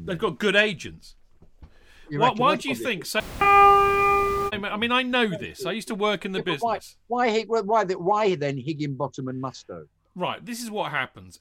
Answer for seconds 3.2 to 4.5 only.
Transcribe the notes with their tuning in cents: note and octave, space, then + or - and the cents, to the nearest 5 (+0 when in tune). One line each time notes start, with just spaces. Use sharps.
G4 +35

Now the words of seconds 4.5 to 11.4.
I mean, I know this. I used to work in the Yeah, business. Why, why, why, why, why then Higginbotham and Mustoe? Right, this is what happens.